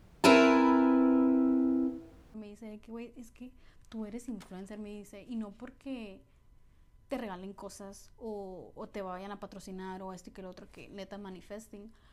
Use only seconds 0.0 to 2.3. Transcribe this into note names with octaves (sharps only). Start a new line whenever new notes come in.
C4 E4 A#4 B4 G#5 A5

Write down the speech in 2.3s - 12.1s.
me dice que, güey, es que tú eres influencer, me dice, y no porque te regalen cosas o, te vayan a patrocinar o esto y que el otro que neta manifesting.